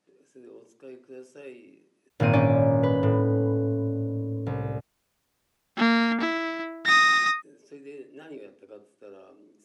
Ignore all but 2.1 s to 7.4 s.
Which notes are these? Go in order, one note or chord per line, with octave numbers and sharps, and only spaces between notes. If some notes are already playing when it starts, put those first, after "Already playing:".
G#1 A#2 A#3 C4 D#7
C#4 D5
B4
A2
C2
A#3
E4
D#6 A#6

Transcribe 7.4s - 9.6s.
それで何をやったかって言ったら